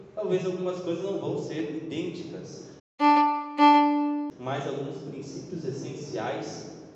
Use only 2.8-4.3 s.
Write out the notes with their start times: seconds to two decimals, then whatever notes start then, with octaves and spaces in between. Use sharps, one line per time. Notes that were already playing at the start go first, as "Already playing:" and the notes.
3.00 D4
3.58 D4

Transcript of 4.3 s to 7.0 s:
mas alguns princípios essenciais,